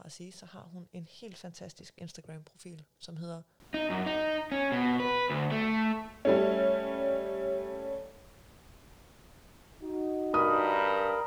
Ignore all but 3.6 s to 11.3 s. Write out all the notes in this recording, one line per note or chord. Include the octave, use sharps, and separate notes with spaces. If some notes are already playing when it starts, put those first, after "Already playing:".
D#4
F#2
D#4
C#4
B2
B4
D2
A3
G3 A3 C#4
D#4 F#4
G2 A#4 B5 D#6